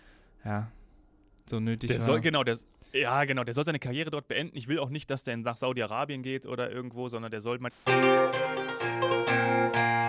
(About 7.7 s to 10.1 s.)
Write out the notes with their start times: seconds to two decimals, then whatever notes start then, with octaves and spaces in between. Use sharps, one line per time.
7.86 C3 F3 C4 G4
8.03 G4
8.17 A#4
8.33 D#3 C4 C5
8.45 A#4
8.57 G4
8.69 A#4
8.80 A#2 F3 A#3 A#4
9.02 C5
9.11 A#4
9.27 A#2 F3 C4
9.74 A#2 A#3